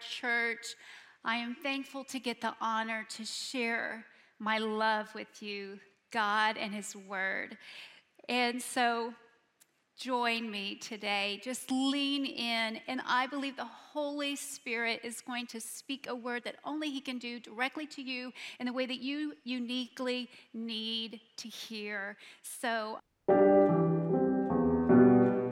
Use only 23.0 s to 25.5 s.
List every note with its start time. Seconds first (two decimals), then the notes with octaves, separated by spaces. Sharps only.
23.28 G3 D4 G4
23.69 E3
24.09 G3 C4
24.50 E2
24.89 B2 G3 B3